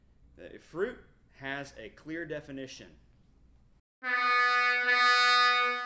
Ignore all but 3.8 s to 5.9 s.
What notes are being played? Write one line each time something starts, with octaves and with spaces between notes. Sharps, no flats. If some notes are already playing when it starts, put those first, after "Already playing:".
B3
B3